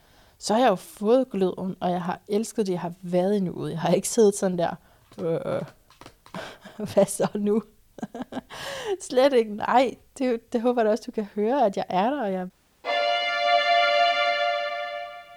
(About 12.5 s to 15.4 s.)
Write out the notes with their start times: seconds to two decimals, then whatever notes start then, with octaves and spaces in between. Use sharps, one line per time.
12.86 D5 F5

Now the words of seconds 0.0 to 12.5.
så har jeg jo fået gløden, og jeg har elsket det, jeg har været i nuet. Jeg har ikke siddet sådan der, øh, hvad så nu? Slet ikke, nej. Det, det håber jeg også, du kan høre, at jeg er der, og jeg er